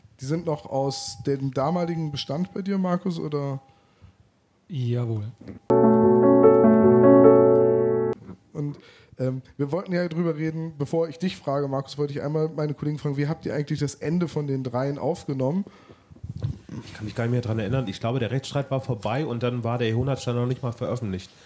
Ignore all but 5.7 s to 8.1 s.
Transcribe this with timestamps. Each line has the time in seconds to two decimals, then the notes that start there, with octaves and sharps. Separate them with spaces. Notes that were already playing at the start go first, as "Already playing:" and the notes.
Already playing: B2 A3 C#4 A4
5.83 A3
6.03 B2
6.23 C#4
6.43 A4
6.64 A3
6.83 B2
7.03 C#4
7.24 A4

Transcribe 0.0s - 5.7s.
Die sind noch aus dem damaligen Bestand bei dir, Markus, oder? Jawohl.